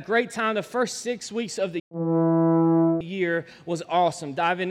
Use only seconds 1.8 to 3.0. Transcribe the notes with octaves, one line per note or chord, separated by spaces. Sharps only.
E3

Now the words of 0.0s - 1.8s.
great time. The first six weeks of the